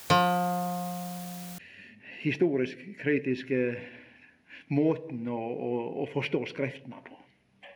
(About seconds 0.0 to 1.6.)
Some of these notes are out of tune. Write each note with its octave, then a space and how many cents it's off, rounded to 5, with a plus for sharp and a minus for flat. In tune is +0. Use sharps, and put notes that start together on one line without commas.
F3 +30